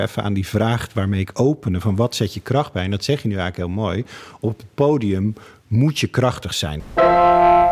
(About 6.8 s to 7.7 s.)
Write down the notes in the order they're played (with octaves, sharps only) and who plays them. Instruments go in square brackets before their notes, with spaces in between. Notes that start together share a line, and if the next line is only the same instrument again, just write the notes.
[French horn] F3 [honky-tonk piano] C5 E5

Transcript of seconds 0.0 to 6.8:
even aan die vraag waarmee ik opende: van wat zet je kracht bij? En dat zeg je nu eigenlijk heel mooi. Op het podium moet je krachtig zijn.